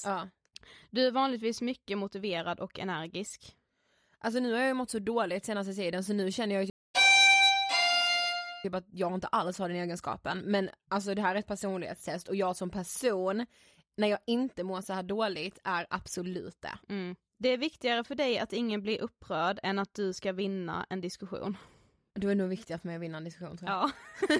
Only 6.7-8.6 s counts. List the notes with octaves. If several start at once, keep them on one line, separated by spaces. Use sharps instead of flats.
G5
F5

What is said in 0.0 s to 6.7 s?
ja. Du är vanligtvis mycket motiverad och energisk. Alltså nu har jag ju mått så dåligt senaste tiden så nu känner jag ju